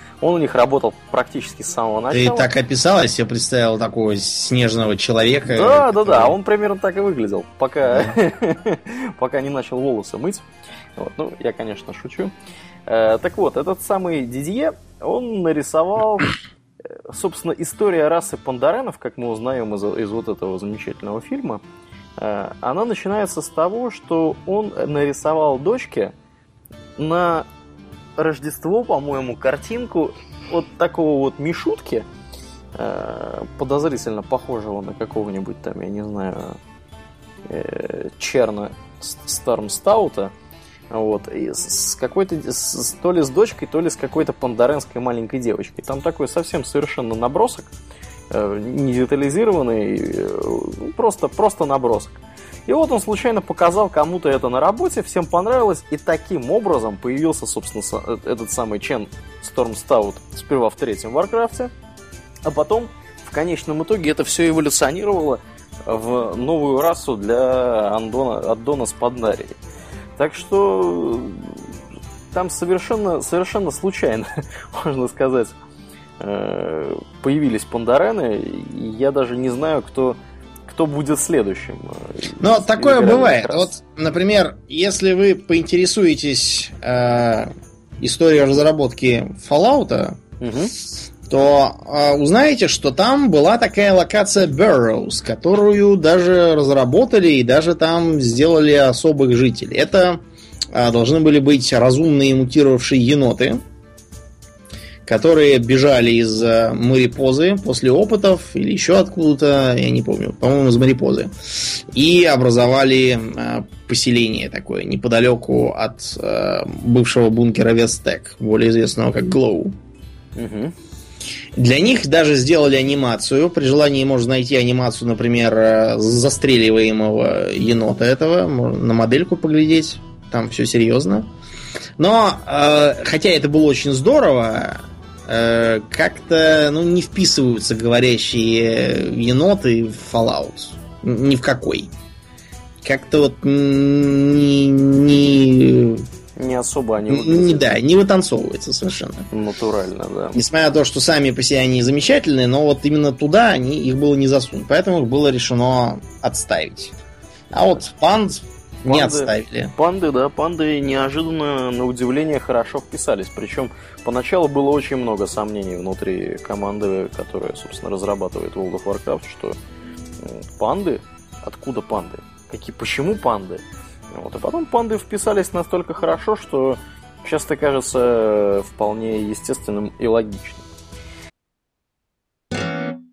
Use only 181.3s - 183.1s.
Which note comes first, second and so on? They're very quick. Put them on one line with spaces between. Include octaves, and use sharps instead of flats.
B3 E3 A#3 C#4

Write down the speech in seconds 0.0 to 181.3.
Он у них работал практически с самого начала. Ты так описалась, я представил такого снежного человека. Да, который... да, да, он примерно так и выглядел, пока, пока не начал волосы мыть. Вот. Ну, я, конечно, шучу. Э, так вот, этот самый Дидье, он нарисовал э, собственно, история расы пандаренов, как мы узнаем из, из вот этого замечательного фильма, она начинается с того, что он нарисовал дочке на Рождество, по-моему, картинку вот такого вот Мишутки, э, подозрительно похожего на какого-нибудь там, я не знаю, э, Черна Стармстаута, вот, и с какой-то, то ли с дочкой, то ли с какой-то пандаренской маленькой девочкой. Там такой совсем совершенно набросок, Э, не детализированный, э, просто, просто набросок. И вот он случайно показал кому-то это на работе, всем понравилось, и таким образом появился, собственно, э, этот самый Chen Stormstout сперва в третьем Warcraft е, а потом в конечном итоге это все эволюционировало в новую расу для Андона, Аддона с Пандарией. Так что там совершенно, совершенно случайно, можно сказать, Э, появились пандарены, и я даже не знаю, кто, кто будет следующим. Э, Но такое бывает. Вот, например, если вы поинтересуетесь э, историей разработки Fallout, угу. то э, узнаете, что там была такая локация Burrows, которую даже разработали и даже там сделали особых жителей. Это э, должны были быть разумные мутировавшие еноты, которые бежали из э, Марипозы после опытов или еще откуда-то, я не помню, по-моему, из Марипозы, и образовали э, поселение такое неподалеку от э, бывшего бункера Вестек, более известного как Глоу. Угу. Для них даже сделали анимацию. При желании можно найти анимацию, например, застреливаемого енота этого. Можно на модельку поглядеть. Там все серьезно. Но, э, хотя это было очень здорово, э, как-то ну, не вписываются говорящие еноты в Fallout. Ни в какой. Как-то вот не... не... Не особо они не, Да, не вытанцовывается совершенно. Натурально, да. Несмотря на то, что сами по себе они замечательные, но вот именно туда они, их было не засунуть. Поэтому их было решено отставить. А вот панд не отставили. Панды, да, панды неожиданно, на удивление, хорошо вписались. Причем поначалу было очень много сомнений внутри команды, которая, собственно, разрабатывает World of Warcraft, что панды? Откуда панды? Какие, почему панды? Вот, и потом панды вписались настолько хорошо, что часто кажется вполне естественным и логичным.